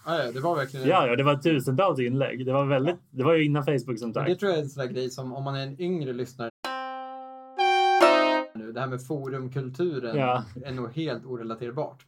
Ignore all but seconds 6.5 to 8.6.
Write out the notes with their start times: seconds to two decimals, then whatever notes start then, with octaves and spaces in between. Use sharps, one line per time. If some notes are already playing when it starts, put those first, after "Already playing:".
6.64 C4
7.57 F#4 G5
8.00 C4 D#4 F4 D5 E5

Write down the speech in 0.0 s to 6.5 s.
ja, ja, det var verkligen Ja, ja, det var tusentals inlägg. Det var väldigt. Det var ju innan Facebook som sagt. Det tror jag är en sån där grej som om man är en yngre lyssnare